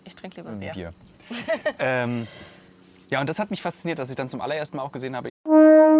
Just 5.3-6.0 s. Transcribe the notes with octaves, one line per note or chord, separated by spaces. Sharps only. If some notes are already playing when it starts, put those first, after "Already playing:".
D#4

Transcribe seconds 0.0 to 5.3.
Ich trinke lieber Bier. Bier. ähm, ja, und das hat mich fasziniert, dass ich dann zum allerersten Mal auch gesehen habe,